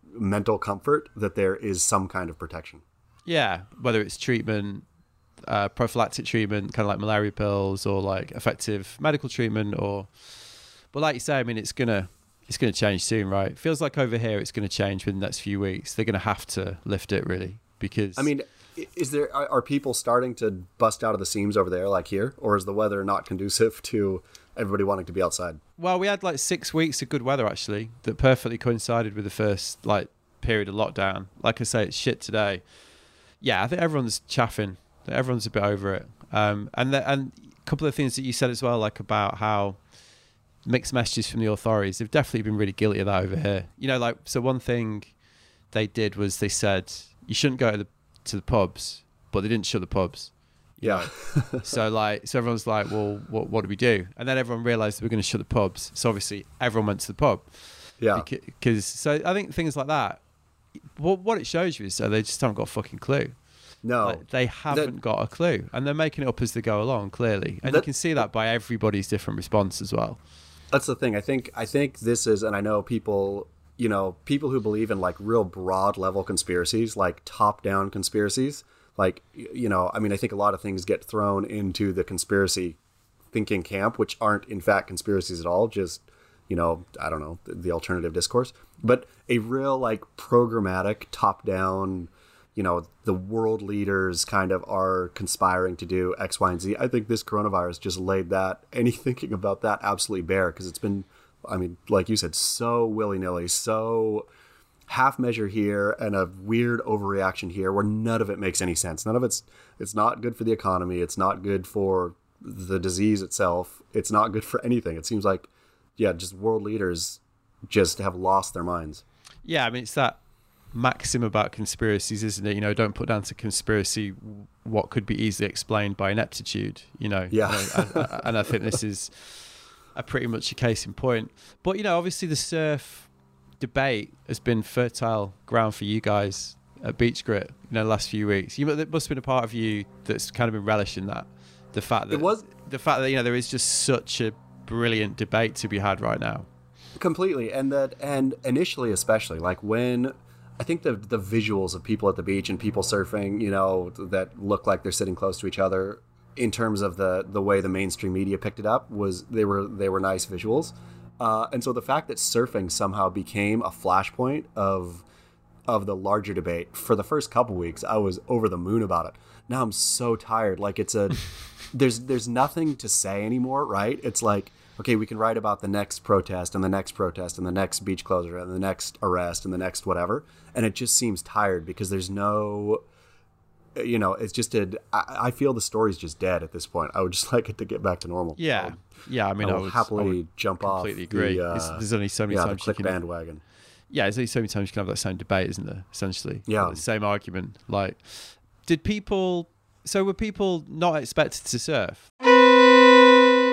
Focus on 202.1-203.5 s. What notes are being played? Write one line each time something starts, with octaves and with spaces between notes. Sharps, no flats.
C4 B4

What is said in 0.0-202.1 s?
mental comfort that there is some kind of protection. Yeah, whether it's treatment, uh, prophylactic treatment, kind of like malaria pills, or like effective medical treatment, or but like you say, I mean, it's gonna it's gonna change soon, right? It feels like over here it's gonna change within the next few weeks. They're gonna have to lift it really because I mean, is there are, people starting to bust out of the seams over there like here, or is the weather not conducive to everybody wanting to be outside. Well, we had like six weeks of good weather actually that perfectly coincided with the first like period of lockdown. Like I say, it's shit today. Yeah, I think everyone's chaffing. Everyone's a bit over it. Um, and the, and a couple of things that you said as well, like about how mixed messages from the authorities. They've definitely been really guilty of that over here. You know, like so one thing they did was they said you shouldn't go to the to the pubs, but they didn't shut the pubs. Yeah. so like, so everyone's like, well, what what do we do? And then everyone realised were going to shut the pubs. So obviously everyone went to the pub. Yeah. Because so I think things like that. What what it shows you is so they just haven't got a fucking clue. No, Like, they haven't got a clue, and they're making it up as they go along. Clearly, and you can see that by everybody's different response as well. that's the thing. I think I think this is, and I know people, you know, people who believe in like real broad level conspiracies, like top down conspiracies. Like, you know, I mean, I think a lot of things get thrown into the conspiracy thinking camp, which aren't in fact conspiracies at all. Just, you know, I don't know, the, alternative discourse. But a real like programmatic top down. You know, the world leaders kind of are conspiring to do X, Y, and Z. I think this coronavirus just laid that, any thinking about that absolutely bare because it's been, I mean, like you said, so willy nilly, so half measure here and a weird overreaction here where none of it makes any sense. None of it's it's not good for the economy. It's not good for the disease itself. It's not good for anything. It seems like yeah, just world leaders just have lost their minds. Yeah, I mean it's that maxim about conspiracies, isn't it? You know, don't put down to conspiracy what could be easily explained by ineptitude. You know, Yeah. You know, and, and- and I think this is a pretty much a case in point. But you know, obviously the surf debate has been fertile ground for you guys at Beach Grit. You know, the last few weeks. You there must have been a part of you that's kind of been relishing that. The fact that It was- the fact that you know there is just such a brilliant debate to be had right now. completely and that and initially especially like when i think the the visuals of people at the beach and people surfing you know that look like they're sitting close to each other in terms of the the way the mainstream media picked it up was they were they were nice visuals. Uh, and so the fact that surfing somehow became a flashpoint of of the larger debate for the first couple weeks i was over the moon about it. Now i'm so tired. Like it's a there's there's nothing to say anymore right? It's like okay we can write about the next protest and the next protest and the next beach closure and the next arrest and the next whatever. And it just seems tired because there's no you know it's just a i, I feel the story's just dead at this point i would just like it to get back to normal Yeah, yeah. I mean, I I would happily I would jump off completely agree. the, uh, there's only so many yeah times you click can bandwagon yeah, there's only so many times you can have that same debate, isn't there? Essentially, Yeah. the same argument. Like, did people? So were people not expected to surf?